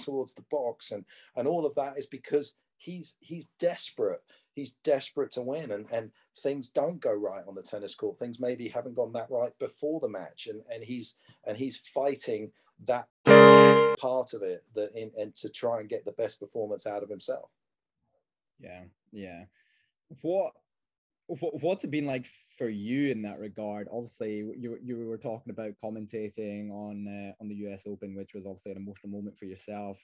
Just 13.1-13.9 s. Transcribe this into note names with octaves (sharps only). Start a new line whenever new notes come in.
C#3 G#3 A#4 D5 C6